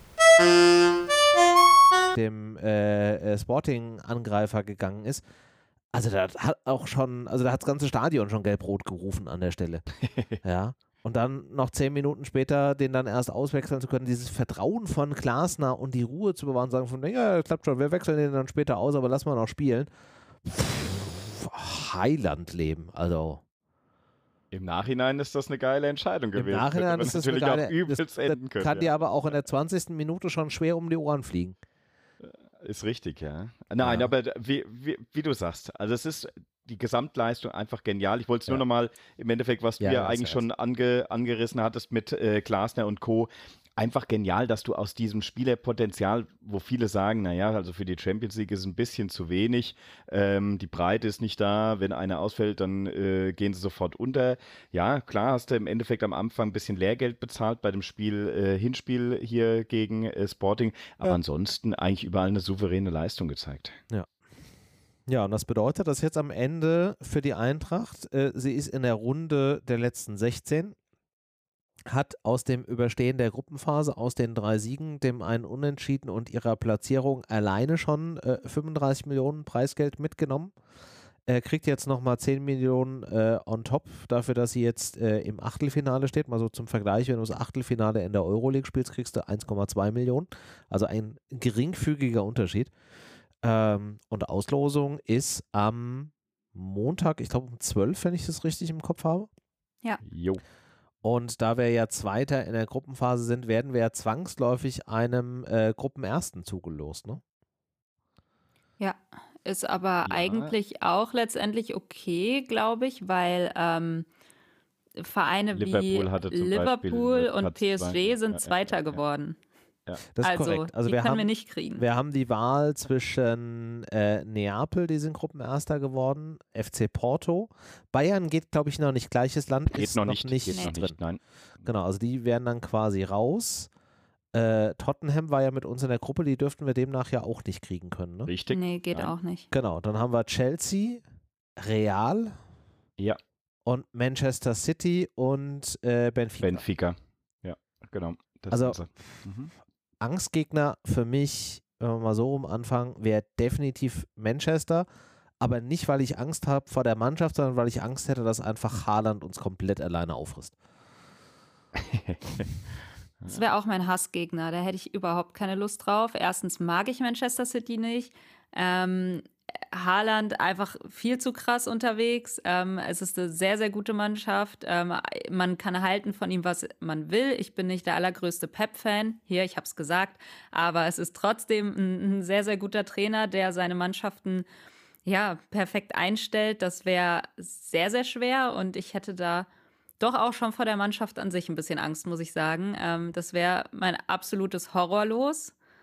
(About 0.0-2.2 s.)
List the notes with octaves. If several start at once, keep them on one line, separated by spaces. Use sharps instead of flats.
E5
F3
D5
F4
C#6
F#4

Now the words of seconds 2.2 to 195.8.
dem äh, äh Sporting-Angreifer gegangen ist. Also da hat auch schon, also da hat das ganze Stadion schon gelb-rot gerufen an der Stelle. ja. Und dann noch zehn Minuten später den dann erst auswechseln zu können, dieses Vertrauen von Glasner und die Ruhe zu bewahren, sagen von, ja, klappt schon, wir wechseln den dann später aus, aber lass mal noch spielen. Heilandleben, also. Im Nachhinein ist das eine geile Entscheidung gewesen. Im Nachhinein ist das natürlich eine geile, auch übelst das, enden können. Kann ja. dir aber auch in der 20. Minute schon schwer um die Ohren fliegen. Ist richtig, ja. Nein, ja. aber wie, wie, wie, du sagst, also es ist die Gesamtleistung einfach genial. Ich wollte es ja. nur nochmal im Endeffekt, was du ja, eigentlich schon ange, angerissen hattest mit äh, Glasner und Co einfach genial, dass du aus diesem Spielerpotenzial, wo viele sagen, naja, also für die Champions League ist es ein bisschen zu wenig, ähm, die Breite ist nicht da, wenn einer ausfällt, dann äh, gehen sie sofort unter. Ja, klar hast du im Endeffekt am Anfang ein bisschen Lehrgeld bezahlt bei dem Spiel, äh, Hinspiel hier gegen äh, Sporting, aber ja. ansonsten eigentlich überall eine souveräne Leistung gezeigt. Ja. Ja, und das bedeutet, dass jetzt am Ende für die Eintracht, äh, sie ist in der Runde der letzten 16, hat aus dem Überstehen der Gruppenphase, aus den drei Siegen, dem einen Unentschieden und ihrer Platzierung alleine schon äh, 35 Millionen Preisgeld mitgenommen. äh, kriegt jetzt nochmal 10 Millionen äh, on top dafür, dass sie jetzt äh, im Achtelfinale steht. Mal so zum Vergleich, wenn du das Achtelfinale in der Euroleague spielst, kriegst du 1,2 Millionen. Also ein geringfügiger Unterschied. Ähm, und Auslosung ist am Montag, ich glaube um 12, wenn ich das richtig im Kopf habe. Ja. Jo. Und da wir ja Zweiter in der Gruppenphase sind, werden wir ja zwangsläufig einem äh, Gruppenersten zugelost, ne? Ja, ist aber Ja. eigentlich auch letztendlich okay, glaube ich, weil ähm, Vereine Liverpool wie Liverpool und PSG zwei. sind Zweiter ja, ja. geworden. Das ist also, korrekt. Also die wir können haben, wir nicht kriegen. wir haben die Wahl zwischen äh, Neapel, die sind Gruppenerster geworden, FC Porto. Bayern geht, glaube ich, noch nicht. Gleiches Land Geht ist noch nicht, geht Nee. noch nicht, nein. Genau, also die werden dann quasi raus. Äh, Tottenham war ja mit uns in der Gruppe, die dürften wir demnach ja auch nicht kriegen können. Ne? Richtig. nee, geht Nein. auch nicht. Genau, dann haben wir Chelsea, Real Ja, und Manchester City und äh, Benfica. Benfica. Ja, genau. Das Also-. Mhm. Angstgegner für mich, wenn wir mal so rum anfangen, wäre definitiv Manchester. Aber nicht, weil ich Angst habe vor der Mannschaft, sondern weil ich Angst hätte, dass einfach Haaland uns komplett alleine auffrisst. Das wäre auch mein Hassgegner. Da hätte ich überhaupt keine Lust drauf. Erstens mag ich Manchester City nicht. Ähm, Haaland einfach viel zu krass unterwegs. Ähm, es ist eine sehr, sehr gute Mannschaft. Ähm, man kann halten von ihm, was man will. Ich bin nicht der allergrößte Pep-Fan. Hier, ich habe es gesagt. Aber es ist trotzdem ein, ein sehr, sehr guter Trainer, der seine Mannschaften ja perfekt einstellt. Das wäre sehr, sehr schwer. Und ich hätte da doch auch schon vor der Mannschaft an sich ein bisschen Angst, muss ich sagen. Ähm, das wäre mein absolutes Horrorlos.